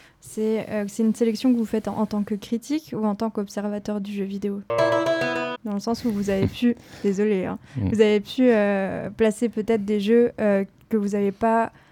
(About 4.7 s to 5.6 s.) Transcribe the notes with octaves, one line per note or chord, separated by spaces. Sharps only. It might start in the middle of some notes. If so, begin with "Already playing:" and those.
Already playing: A#2
E4
E4
E4
B3
B3